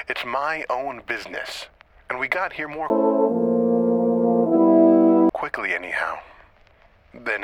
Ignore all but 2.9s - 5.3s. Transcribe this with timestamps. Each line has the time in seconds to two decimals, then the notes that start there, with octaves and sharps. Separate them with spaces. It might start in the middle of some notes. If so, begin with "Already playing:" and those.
Already playing: A3 C#4 E4 A4 C5
3.28 A2 F3 A#3
4.47 G3 B3 E4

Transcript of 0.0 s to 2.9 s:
it's my own business. And we got here more